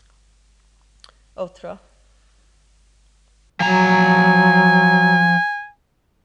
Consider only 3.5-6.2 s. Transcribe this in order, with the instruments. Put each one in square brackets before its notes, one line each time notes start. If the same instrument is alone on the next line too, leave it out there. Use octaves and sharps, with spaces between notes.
[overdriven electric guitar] F3 A#5 [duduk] F#3 [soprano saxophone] G#5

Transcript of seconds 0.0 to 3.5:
Autre.